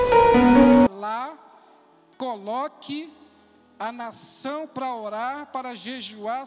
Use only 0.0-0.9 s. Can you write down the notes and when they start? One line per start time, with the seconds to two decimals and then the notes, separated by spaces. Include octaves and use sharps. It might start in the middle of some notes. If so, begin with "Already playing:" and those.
Already playing: B4
0.12 A#4
0.34 B3
0.55 C#4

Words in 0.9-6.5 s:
lá, coloque a nação para orar, para jejuar,